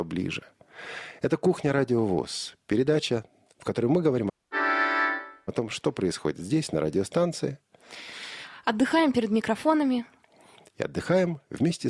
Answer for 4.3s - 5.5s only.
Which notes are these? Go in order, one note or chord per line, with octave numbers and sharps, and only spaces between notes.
C#4 D4 E4 F4 G4 A4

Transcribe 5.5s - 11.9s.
о том, что происходит здесь, на радиостанции, Отдыхаем перед микрофонами. И отдыхаем вместе